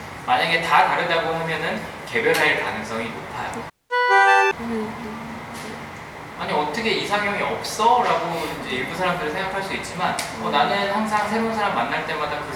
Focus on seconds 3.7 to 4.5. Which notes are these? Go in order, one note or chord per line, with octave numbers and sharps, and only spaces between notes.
B4
G4
A5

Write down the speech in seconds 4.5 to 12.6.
음, 아니 어떻게 이상형이 없어? 라고 이제 일부 사람들은 생각할 수 있지만 어, 나는 항상 새로운 사람 만날 때마다 그